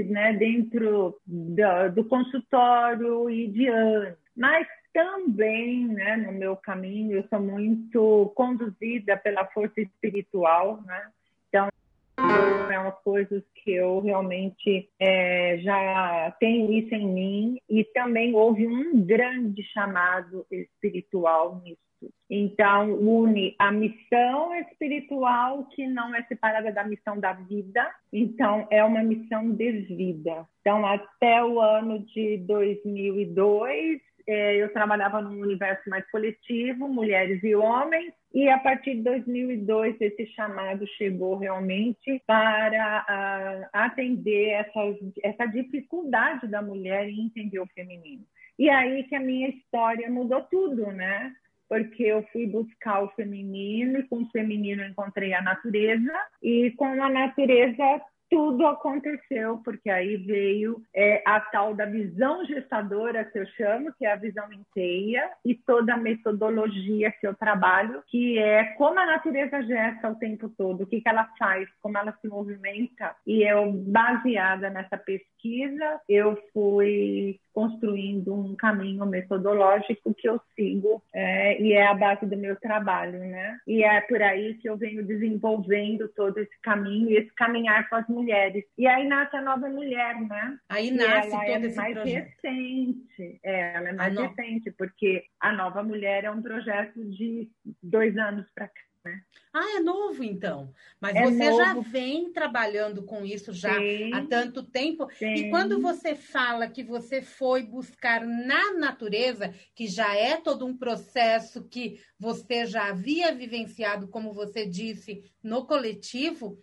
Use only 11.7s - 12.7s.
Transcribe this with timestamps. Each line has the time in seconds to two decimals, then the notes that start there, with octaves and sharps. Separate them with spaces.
12.18 C4
12.24 F3
12.29 G#3
12.35 G3